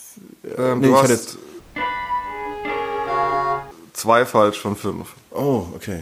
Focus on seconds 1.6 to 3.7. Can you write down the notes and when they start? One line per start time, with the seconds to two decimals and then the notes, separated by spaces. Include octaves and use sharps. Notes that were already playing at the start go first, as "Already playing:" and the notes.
1.76 D4 B4 B5
2.30 G#4
2.65 C#4 D4 A#4
3.06 C#3 F#4 F5